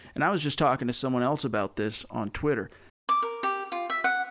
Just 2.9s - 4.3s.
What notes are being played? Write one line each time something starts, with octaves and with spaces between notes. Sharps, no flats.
D6
A#4
G4
F4
E5
F#5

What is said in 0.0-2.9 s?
And I was just talking to someone else about this on Twitter.